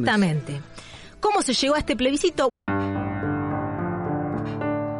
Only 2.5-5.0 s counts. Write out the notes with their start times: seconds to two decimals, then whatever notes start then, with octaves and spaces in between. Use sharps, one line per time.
2.68 G2
2.95 A1
3.23 D3
3.51 A1
3.78 F3
4.06 D3
4.33 A2
4.61 D4